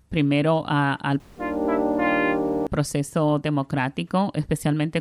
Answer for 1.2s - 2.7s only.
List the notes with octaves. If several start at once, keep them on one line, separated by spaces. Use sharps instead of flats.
D#2 D#3 G3 A#3 D4 F4
E4
F4